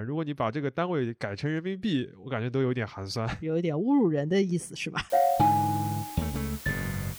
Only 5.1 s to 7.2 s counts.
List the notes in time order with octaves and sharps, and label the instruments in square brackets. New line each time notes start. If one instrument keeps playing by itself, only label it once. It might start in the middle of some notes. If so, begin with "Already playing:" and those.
[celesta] C#5 F5 F#5
[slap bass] G#2 D3 E3 [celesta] D#4 G#5
[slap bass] D#2 A3
C#2 C#3 A3
[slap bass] F#1 G#2 B2 [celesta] A6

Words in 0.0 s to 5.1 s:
如果你把这个单位改成人民币，我感觉都有点寒酸，有一点侮辱人的意思是吧？